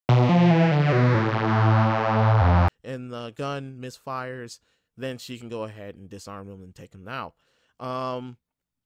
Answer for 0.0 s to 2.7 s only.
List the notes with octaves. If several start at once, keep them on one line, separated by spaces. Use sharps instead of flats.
B2
F3
E3
D3
B2
A2
F2